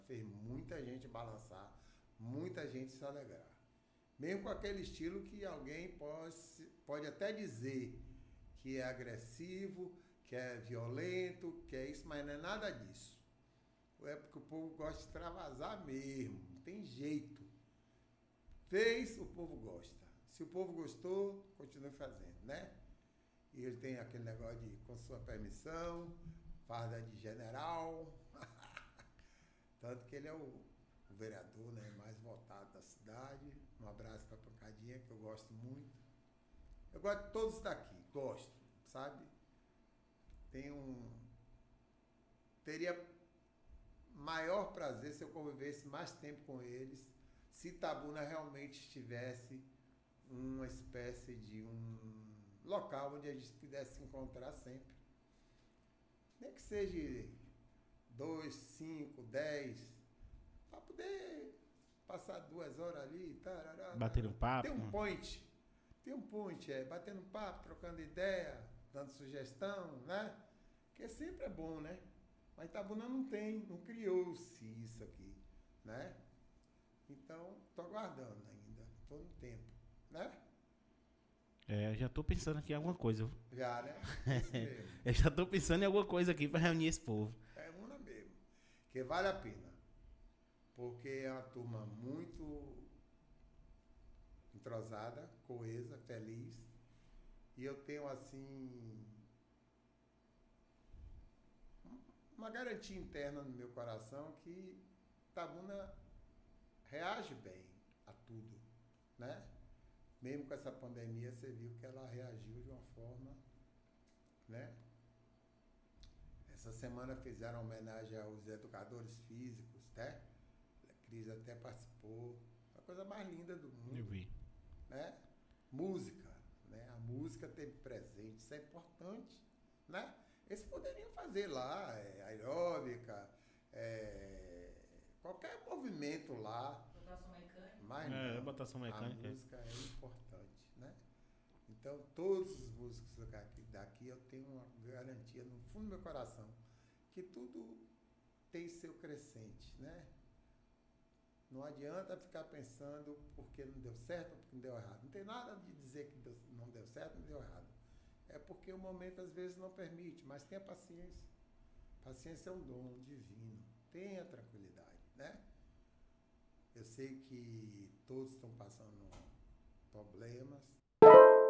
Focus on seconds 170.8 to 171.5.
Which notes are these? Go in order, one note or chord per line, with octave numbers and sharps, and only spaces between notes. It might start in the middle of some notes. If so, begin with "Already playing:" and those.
A4 C5 D#5 B5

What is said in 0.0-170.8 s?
Fez muita gente balançar, muita gente se alegrar. Mesmo com aquele estilo que alguém pode, pode até dizer que é agressivo, que é violento, que é isso, mas não é nada disso. É porque o povo gosta de extravasar mesmo, não tem jeito. Fez, o povo gosta. Se o povo gostou, continue fazendo, né? E ele tem aquele negócio de, com sua permissão, farda de general. Tanto que ele é o, o vereador né, mais votado da cidade. Um abraço para a Pancadinha, que eu gosto muito. Eu gosto de todos daqui, gosto, sabe? Tem um. Teria maior prazer se eu convivesse mais tempo com eles, se Tabuna realmente estivesse uma espécie de um local onde a gente pudesse se encontrar sempre. Nem que seja dois, cinco, dez, para poder passar duas horas ali, tarará, Bater um papo. tem um point. Tem um point, é, batendo papo, trocando ideia, dando sugestão, né? Que sempre é bom, né? Mas Itabuna não tem, não criou-se isso aqui, né? Então, tô aguardando ainda, tô no tempo, né? É, já tô pensando aqui em alguma coisa. Já, né? Eu já tô pensando em alguma coisa aqui pra reunir esse povo. É uma mesmo. Que vale a pena. Porque é uma turma muito entrosada, coesa, feliz. E eu tenho, assim, uma garantia interna no meu coração que Tabuna reage bem a tudo, né? Mesmo com essa pandemia, você viu que ela reagiu de uma forma, né? Essa semana fizeram homenagem aos educadores físicos, né? A Cris até participou. A coisa mais linda do mundo Eu vi. né? Música, né? A música teve presente, isso é importante, né? Eles poderiam fazer lá é, aeróbica, é, qualquer movimento lá, Mas É, não, botação mecânica, a música é importante, né? Então, todos os músicos daqui, daqui eu tenho uma garantia no fundo do meu coração que tudo tem seu crescente, né? Não adianta ficar pensando porque não deu certo ou porque não deu errado. Não tem nada de dizer que deu- não deu certo, não deu errado. É porque o momento às vezes não permite, mas tenha paciência. Paciência é um dom divino. Tenha tranquilidade, né? Eu sei que todos estão passando problemas,